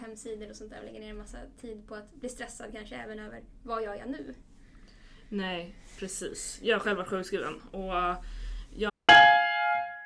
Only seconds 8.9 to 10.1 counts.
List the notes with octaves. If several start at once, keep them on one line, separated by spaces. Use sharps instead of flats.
F5 G#5 G#6 F#7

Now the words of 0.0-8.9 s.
hemsidor och sånt där och lägga ner en massa tid på att bli stressad kanske även över vad gör jag nu? Nej, precis. Jag har själv varit sjukskriven och jag